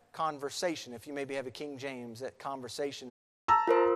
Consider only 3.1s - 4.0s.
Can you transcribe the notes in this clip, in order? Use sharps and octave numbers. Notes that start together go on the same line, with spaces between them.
A5 A#5 E6
F4 A#4 C5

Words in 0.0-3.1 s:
conversation. If you maybe have a King James, that conversation